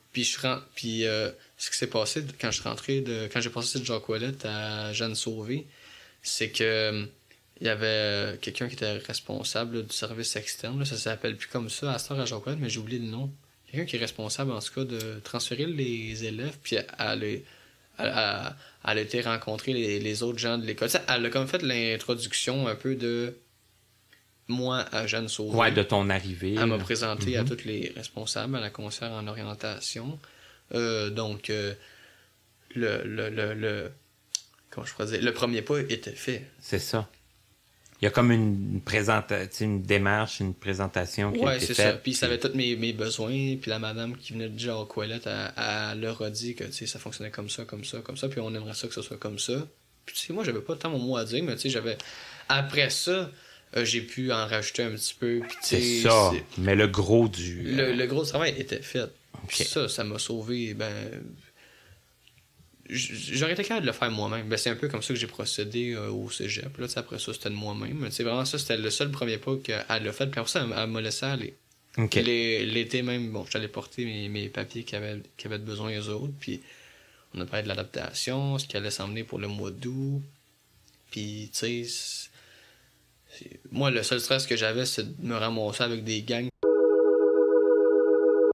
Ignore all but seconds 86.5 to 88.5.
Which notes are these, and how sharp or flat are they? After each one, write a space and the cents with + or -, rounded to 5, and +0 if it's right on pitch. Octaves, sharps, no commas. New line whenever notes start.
D#4 +45 G#4 +0 B4 -20